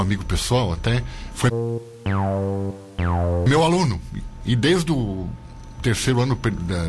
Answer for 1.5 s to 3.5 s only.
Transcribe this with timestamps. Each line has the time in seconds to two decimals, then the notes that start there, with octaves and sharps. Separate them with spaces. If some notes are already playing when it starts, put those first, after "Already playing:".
Already playing: A#2
2.06 G2
2.99 F2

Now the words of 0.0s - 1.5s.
amigo pessoal, até foi